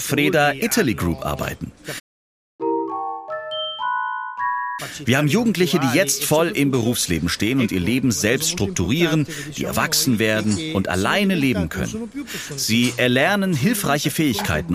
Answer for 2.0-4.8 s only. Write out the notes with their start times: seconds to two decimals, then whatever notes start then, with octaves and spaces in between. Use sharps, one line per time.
2.60 E4 G4 A#4 A#5
2.88 G5 A5 C#6
3.28 D#5 E6 A6
3.51 G7
3.79 A5 B5 C6 F#6
4.37 B5 C#6 G#6 A#6